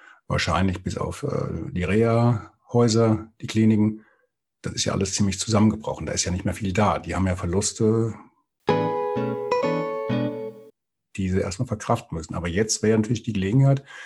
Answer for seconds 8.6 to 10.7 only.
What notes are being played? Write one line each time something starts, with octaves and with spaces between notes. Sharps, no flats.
A2 E3 B3 D4 G#4 B4
B2 A3 C#4
B4
E3 B3 D4 A4 C#5
B2 G#3 B3 D4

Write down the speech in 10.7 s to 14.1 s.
die sie erstmal verkraften müssen. Aber jetzt wäre natürlich die Gelegenheit,